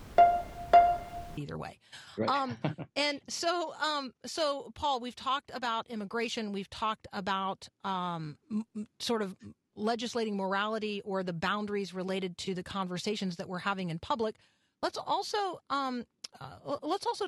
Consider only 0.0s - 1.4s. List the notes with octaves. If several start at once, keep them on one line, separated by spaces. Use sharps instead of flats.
F5
F5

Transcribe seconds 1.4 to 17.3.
either way. Right. Um, and so, um, so Paul, we've talked about immigration. We've talked about um, m- sort of legislating morality or the boundaries related to the conversations that we're having in public. Let's also um, uh, let's also